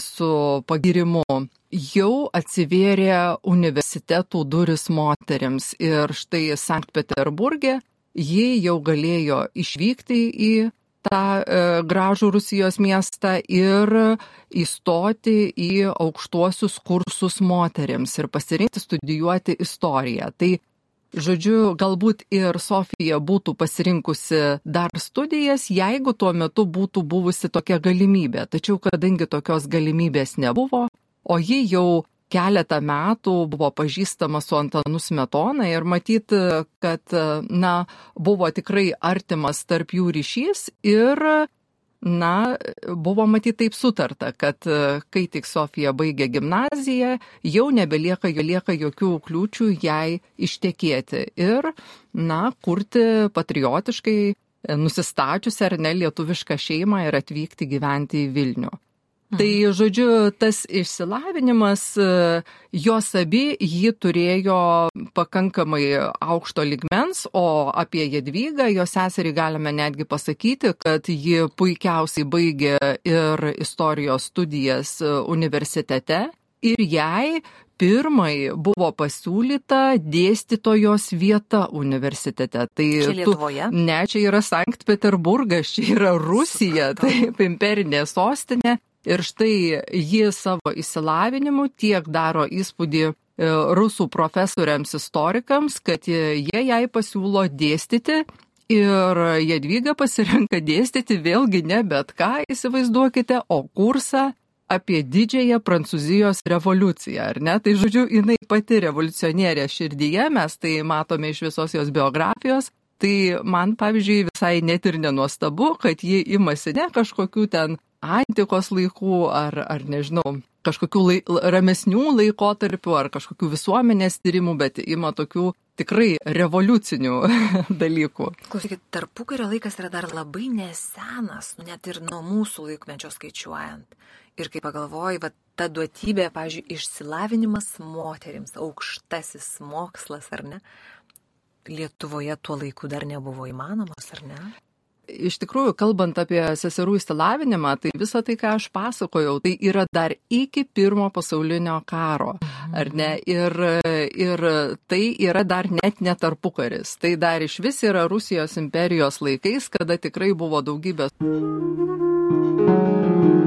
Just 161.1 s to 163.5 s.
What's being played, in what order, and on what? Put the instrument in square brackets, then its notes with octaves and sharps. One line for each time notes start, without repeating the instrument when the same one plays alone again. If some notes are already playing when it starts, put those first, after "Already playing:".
[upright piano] D#3 [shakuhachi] A#4
[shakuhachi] G#4
F4
F4
F#4
F4
[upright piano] D#3
G#3
F#3
[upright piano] G#3 [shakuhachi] D#4
[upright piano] F3
[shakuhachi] F4
[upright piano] D#3